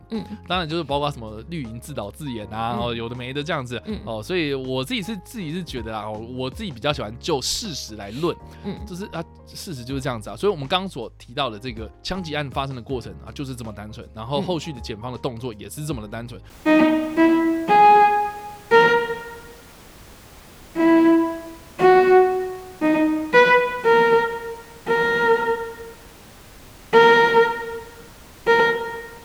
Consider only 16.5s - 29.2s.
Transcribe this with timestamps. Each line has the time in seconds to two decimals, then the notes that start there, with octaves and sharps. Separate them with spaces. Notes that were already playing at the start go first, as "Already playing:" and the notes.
16.66 D#4
17.17 E4
17.68 G#4
18.72 A#4
20.77 E4
21.79 F#4
22.82 D#4
23.33 B4
23.85 A#4
24.87 A#4
26.93 A#4
28.47 A#4